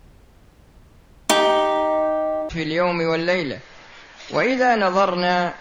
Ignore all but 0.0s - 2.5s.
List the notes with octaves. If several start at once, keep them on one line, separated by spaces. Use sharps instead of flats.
D#4 G4